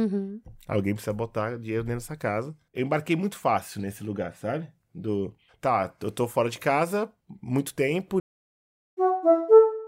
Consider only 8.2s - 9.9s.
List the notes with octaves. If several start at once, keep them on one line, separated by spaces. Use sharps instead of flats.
F#4
E4
A4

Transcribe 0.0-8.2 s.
Uhum. Alguém precisa botar dinheiro dentro dessa casa. Eu embarquei muito fácil nesse lugar, sabe? Do. Tá, eu tô fora de casa muito tempo